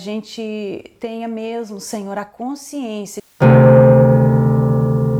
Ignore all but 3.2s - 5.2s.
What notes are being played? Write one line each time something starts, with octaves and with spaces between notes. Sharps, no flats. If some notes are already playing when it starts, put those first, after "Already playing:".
D2 C3 D#3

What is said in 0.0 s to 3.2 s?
gente tenha mesmo, Senhor, a consciência